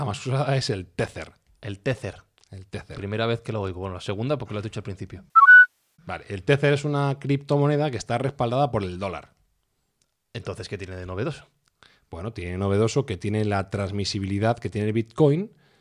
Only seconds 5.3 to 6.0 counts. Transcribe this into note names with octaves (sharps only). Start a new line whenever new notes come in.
E6
C#6
F#6